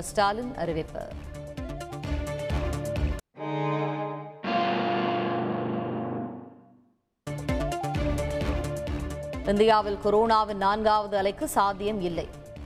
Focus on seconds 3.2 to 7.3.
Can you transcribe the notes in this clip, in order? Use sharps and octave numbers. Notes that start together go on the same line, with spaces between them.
D3 G#3 D#4
G2 B2 F4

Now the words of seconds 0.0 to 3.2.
ஸ்டாலின் அறிவிப்பு.